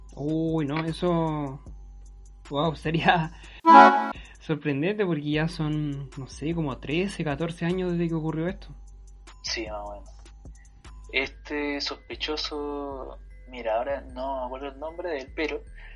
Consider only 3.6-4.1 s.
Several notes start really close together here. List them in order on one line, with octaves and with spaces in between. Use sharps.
E4 A3 C#4 F#4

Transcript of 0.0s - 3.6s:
Uy, no, eso. Wow, sería.